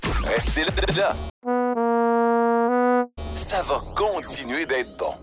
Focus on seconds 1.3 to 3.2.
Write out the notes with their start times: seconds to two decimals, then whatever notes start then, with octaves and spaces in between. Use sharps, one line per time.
1.45 B3
1.76 A#3
2.68 B3